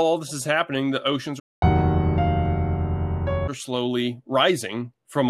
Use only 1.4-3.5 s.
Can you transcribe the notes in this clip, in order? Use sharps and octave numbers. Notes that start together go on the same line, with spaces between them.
F1 D#2 D#3 F#3 F#5
F5
C#5